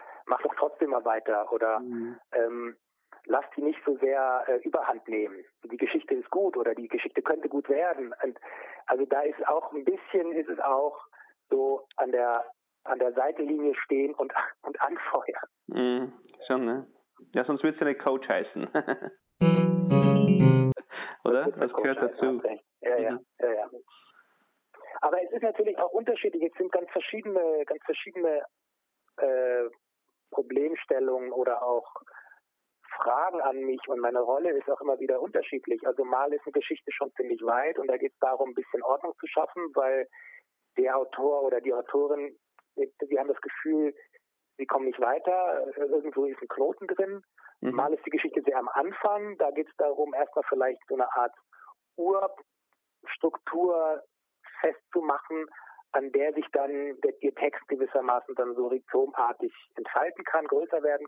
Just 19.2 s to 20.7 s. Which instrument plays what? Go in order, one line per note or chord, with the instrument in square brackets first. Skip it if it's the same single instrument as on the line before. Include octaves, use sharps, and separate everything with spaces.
[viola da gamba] E3 [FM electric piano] F#3
[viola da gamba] C#3 [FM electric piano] G3
[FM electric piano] G#3
G#3
F#3
[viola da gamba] C3 [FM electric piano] D#3